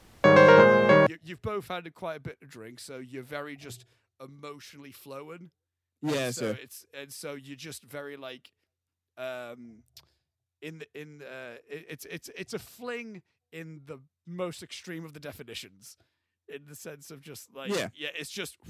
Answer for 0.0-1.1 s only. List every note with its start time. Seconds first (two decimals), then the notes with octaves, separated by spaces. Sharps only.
0.24 G#2 D#3 G3 C#5
0.36 C5
0.48 A#4
0.57 A#2 G#3 C5
0.89 D#3 G3 C#5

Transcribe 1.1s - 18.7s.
you, you've both had quite a bit to drink so you're very just emotionally flowing Yeah, so so it's and so you're just very like um in the in uh it, it's it's it's a fling in the most extreme of the definitions in the sense of just like Yeah. yeah it's just